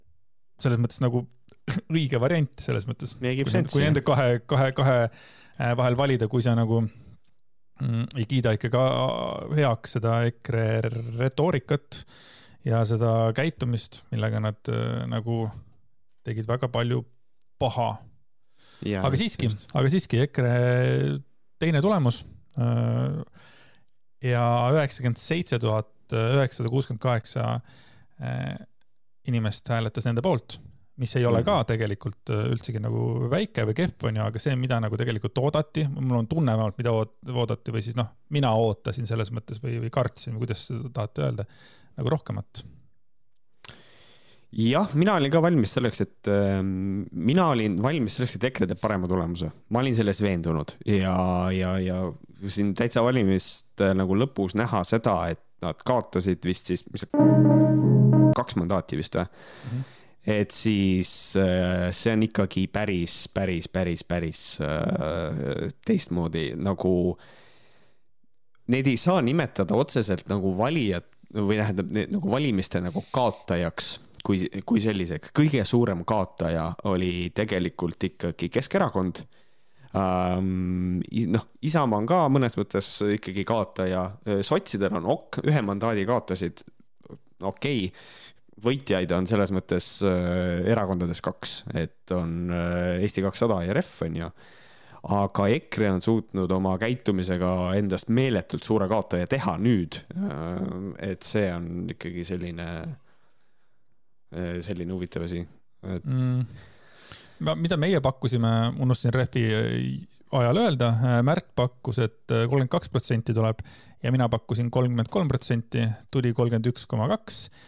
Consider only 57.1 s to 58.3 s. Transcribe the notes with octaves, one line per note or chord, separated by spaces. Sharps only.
D4
C3 F3 G#3 D#4
D4
D#4
C3 F3 G#3
D#4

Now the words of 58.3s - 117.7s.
kaks mandaati vist või mm? -hmm. Et siis äh, see on ikkagi päris, päris, päris, päris äh, teistmoodi nagu. Neid ei saa nimetada otseselt nagu valijad või tähendab nagu valimiste nagu kaotajaks kui, kui selliseks. kõige suurem kaotaja oli tegelikult ikkagi Keskerakond ähm,. noh, Isamaa on ka mõnes mõttes ikkagi kaotaja, sotsidel on ok, ühe mandaadi kaotasid, okei okay võitjaid on selles mõttes äh, erakondades kaks, et on äh, Eesti kakssada ja Ref on ju. aga EKRE on suutnud oma käitumisega endast meeletult suure kaotaja teha nüüd. Äh, et see on ikkagi selline selline huvitav asi et... mm.. mida meie pakkusime, unustasin Refi ajal öelda, Märt pakkus, et kolmkümmend kaks protsenti tuleb ja mina pakkusin kolmkümmend kolm protsenti, tuli kolmkümmend üks koma kaks